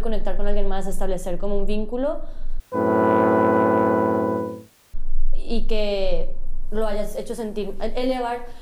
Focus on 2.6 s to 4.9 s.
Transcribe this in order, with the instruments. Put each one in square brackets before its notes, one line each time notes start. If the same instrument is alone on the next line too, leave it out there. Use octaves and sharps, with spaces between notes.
[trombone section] F#2 A2 C4 B4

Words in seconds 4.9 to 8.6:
y que lo hayas hecho sentir, elevar.